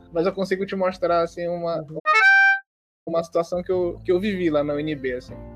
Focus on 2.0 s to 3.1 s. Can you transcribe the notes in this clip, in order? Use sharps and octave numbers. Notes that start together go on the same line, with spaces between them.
D#5
A4
G5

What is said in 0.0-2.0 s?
Mas eu consigo te mostrar, assim, uma, uhum.